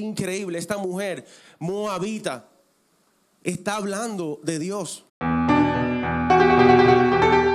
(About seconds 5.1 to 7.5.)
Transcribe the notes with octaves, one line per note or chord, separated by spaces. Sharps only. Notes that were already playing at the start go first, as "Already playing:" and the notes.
E2
B2 D4
B2
E2
E2 F#4
G4
F#4
B2 G4
F#4
G4
B2 F#4
E2 G4
A4
G4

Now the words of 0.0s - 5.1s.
Increíble, esta mujer moabita está hablando de Dios,